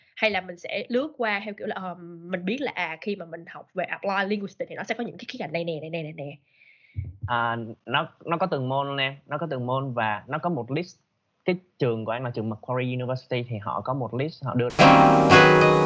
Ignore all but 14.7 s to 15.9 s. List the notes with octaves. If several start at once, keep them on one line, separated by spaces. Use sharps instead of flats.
D#3 F#3 G3 A#3 C4 C#4
D#3 F#3 F#4 G#4 B4
D#5